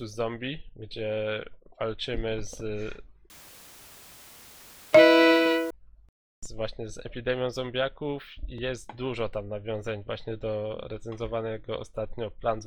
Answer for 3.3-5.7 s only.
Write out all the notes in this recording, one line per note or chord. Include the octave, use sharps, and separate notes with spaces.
E4 B4 D#5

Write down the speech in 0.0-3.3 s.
Zombie, gdzie walczymy z,